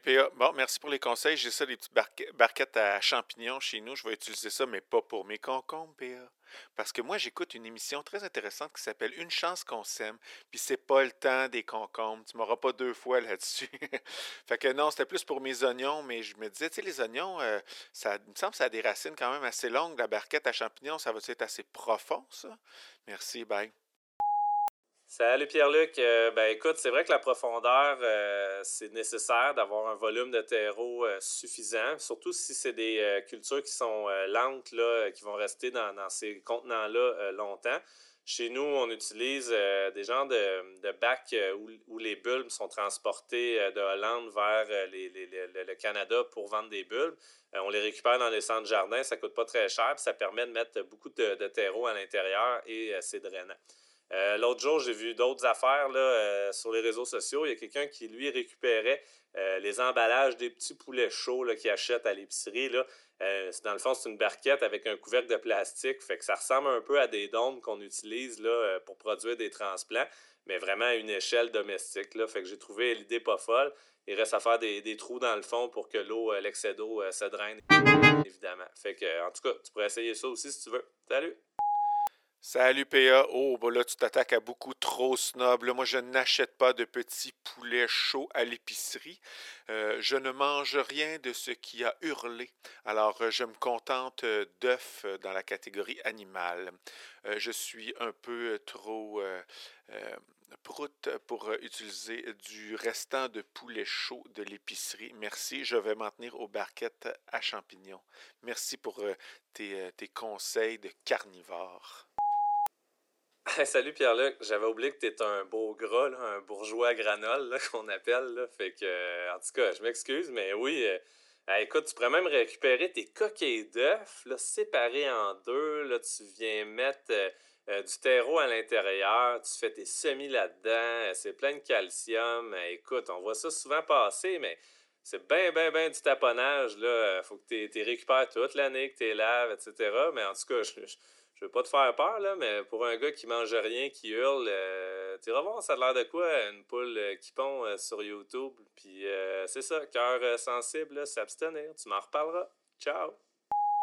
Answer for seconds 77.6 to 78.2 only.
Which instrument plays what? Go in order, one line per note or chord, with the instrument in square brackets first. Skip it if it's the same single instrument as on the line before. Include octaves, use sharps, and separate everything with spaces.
[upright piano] D#3 [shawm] G4
[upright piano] C#3
[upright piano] D3 [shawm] G#4
[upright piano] D#3
[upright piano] D3 [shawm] G#4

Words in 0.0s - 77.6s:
PA. Bon, merci pour les conseils. J'ai ça, des petites barquettes à champignons chez nous. Je vais utiliser ça, mais pas pour mes concombres, PA. Parce que moi, j'écoute une émission très intéressante qui s'appelle Une chance qu'on s'aime. Puis c'est pas le temps des concombres. Tu m'auras pas deux fois là-dessus. fait que non, c'était plus pour mes oignons, mais je me disais, tu sais, les oignons, euh, ça me semble que ça a des racines quand même assez longues. La barquette à champignons, ça va être assez profond, ça? Merci, bye. Salut Pierre-Luc. Euh, ben écoute, c'est vrai que la profondeur, euh, c'est nécessaire d'avoir un volume de terreau euh, suffisant, surtout si c'est des cultures qui sont lentes, là, qui vont rester dans, ces contenants-là longtemps. Chez nous, on utilise des genres de, bacs où, les bulbes sont transportés de Hollande vers le Canada pour vendre des bulbes. on les récupère dans les centres jardins, ça coûte pas très cher, puis ça permet de mettre beaucoup de, de terreau à l'intérieur et c'est drainant. Euh, l'autre jour, j'ai vu d'autres affaires là, euh, sur les réseaux sociaux. Il y a quelqu'un qui, lui, récupérait euh, les emballages des petits poulets chauds qu'il achète à l'épicerie. dans le fond, c'est une barquette avec un couvercle de plastique. Fait que ça ressemble un peu à des dômes qu'on utilise là, pour produire des transplants, mais vraiment à une échelle domestique. Là. Fait que j'ai trouvé l'idée pas folle. Il reste à faire des, trous dans le fond pour que l'eau, l'excès d'eau, se draine,